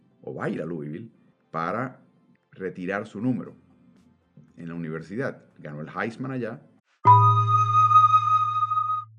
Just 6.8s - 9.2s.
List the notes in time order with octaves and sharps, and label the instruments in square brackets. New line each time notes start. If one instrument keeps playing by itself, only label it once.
[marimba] A2 B5 [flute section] D#6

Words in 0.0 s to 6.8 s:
o va a ir a Louisville, para retirar su número en la universidad. Ganó el Heisman allá,